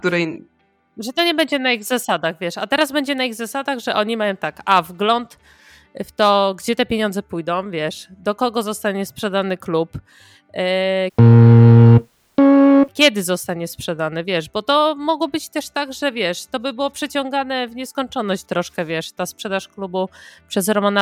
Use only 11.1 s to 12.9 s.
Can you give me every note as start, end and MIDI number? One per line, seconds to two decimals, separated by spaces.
11.19 11.97 46
12.38 12.83 61